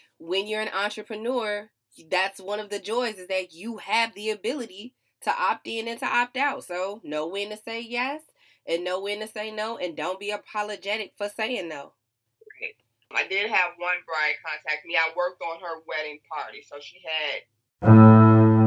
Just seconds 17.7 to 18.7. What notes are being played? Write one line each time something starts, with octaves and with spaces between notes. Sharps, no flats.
A2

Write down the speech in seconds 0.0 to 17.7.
when you're an entrepreneur, that's one of the joys is that you have the ability to opt in and to opt out. So know when to say yes and know when to say no and don't be apologetic for saying no. I did have one bride contact me. I worked on her wedding party. So she had,